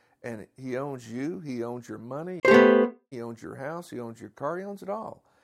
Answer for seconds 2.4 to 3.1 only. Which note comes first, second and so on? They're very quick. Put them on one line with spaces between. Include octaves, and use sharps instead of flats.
C5 G4 A3 B3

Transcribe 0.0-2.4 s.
and He owns you. He owns your money.